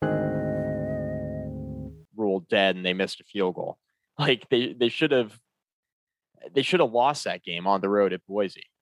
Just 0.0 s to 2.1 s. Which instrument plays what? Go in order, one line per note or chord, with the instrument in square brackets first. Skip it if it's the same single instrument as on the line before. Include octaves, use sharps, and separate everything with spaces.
[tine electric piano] D2 G#2 C4 [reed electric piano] D#3 G#4 F#6 [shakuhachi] D#5